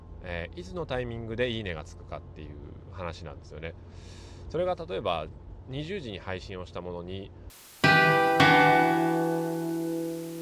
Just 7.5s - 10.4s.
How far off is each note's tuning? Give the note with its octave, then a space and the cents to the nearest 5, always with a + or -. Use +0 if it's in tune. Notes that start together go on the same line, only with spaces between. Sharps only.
E3 +0 G4 +0 B4 +0
E3 +10 D4 +0 F#4 +25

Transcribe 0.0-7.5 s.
えー、いつのタイミングで「いいね」がつくかっていう話なんですよね。それが例えば 20時に配信をしたものに、